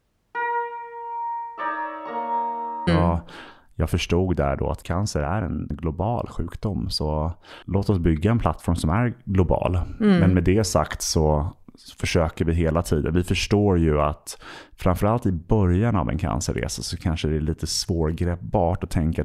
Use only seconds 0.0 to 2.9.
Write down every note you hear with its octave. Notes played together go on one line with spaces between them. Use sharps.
A#4
D#4 C#5 D5 E5
A#3 A#5 C#6